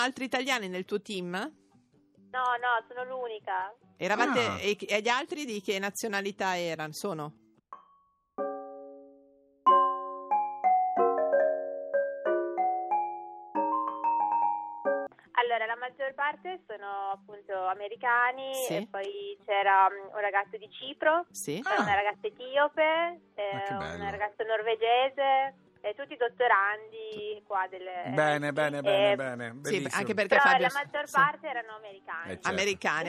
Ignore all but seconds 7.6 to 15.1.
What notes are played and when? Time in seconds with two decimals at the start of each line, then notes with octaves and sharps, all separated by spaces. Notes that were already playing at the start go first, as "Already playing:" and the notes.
7.73 C#6
8.38 C#4 G#4 C#5
9.66 C#4 F#4 C#5 C6
10.31 G#5
10.64 F#5
10.97 C#4 F#4 A#4 F5
11.18 D#5
11.33 C#5
11.40 D#5
11.94 C#5
12.25 F4 G#4 C5 D#5
12.58 F#5
12.91 G#5
13.55 D#4 G#4 C#5 A#5
13.72 C6
13.88 C#6
14.04 A#5
14.20 G#5
14.32 A#5
14.42 G#5
14.85 C#4 G#4 C#5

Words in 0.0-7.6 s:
altri italiani nel tuo team? No, no, sono l'unica. Eravate, Ah. e, e gli altri di che nazionalità erano? Sono?